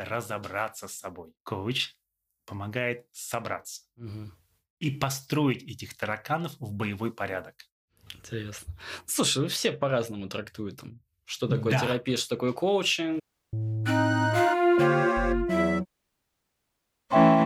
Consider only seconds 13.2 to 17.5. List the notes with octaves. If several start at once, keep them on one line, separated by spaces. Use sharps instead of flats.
A2
C4 D#4 F#6
F4 F5
D3 A#3 G4 C5 C#5
F#1
E2 F#3 E4 E5
E3 A3 C#4 E5 G5 C6